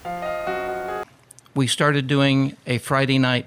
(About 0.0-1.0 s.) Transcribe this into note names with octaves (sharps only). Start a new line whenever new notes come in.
F3 F5
D#5
F5
F#2 F#4
F#4
G#4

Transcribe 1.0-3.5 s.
we started doing a Friday night